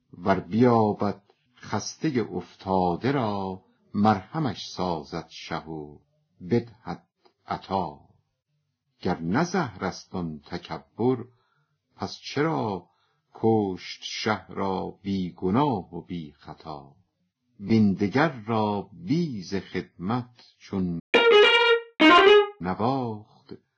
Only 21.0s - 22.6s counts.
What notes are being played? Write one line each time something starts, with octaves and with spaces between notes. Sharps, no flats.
A#4
G#4
A#4
D#4
F4
G4
G#4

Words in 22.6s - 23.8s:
نواخت